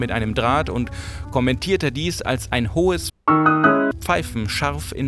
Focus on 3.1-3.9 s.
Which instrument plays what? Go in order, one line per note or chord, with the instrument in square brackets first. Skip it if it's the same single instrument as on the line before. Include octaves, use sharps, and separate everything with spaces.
[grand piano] D#3 [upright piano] C#6 E6
[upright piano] D#6 F#6
[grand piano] G#3 C#4 E4 [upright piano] D#6 F#6